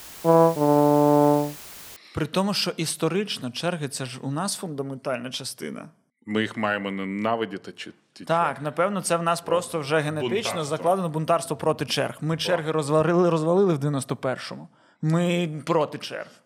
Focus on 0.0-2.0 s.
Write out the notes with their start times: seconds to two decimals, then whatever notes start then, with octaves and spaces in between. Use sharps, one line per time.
0.25 E3
0.58 D3